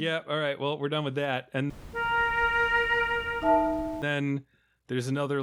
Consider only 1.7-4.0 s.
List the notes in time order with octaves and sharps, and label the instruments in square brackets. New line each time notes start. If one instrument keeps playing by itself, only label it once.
[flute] A#4
[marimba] D#4 E5 A5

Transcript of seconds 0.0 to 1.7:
yeah, all right, well, we're done with that. And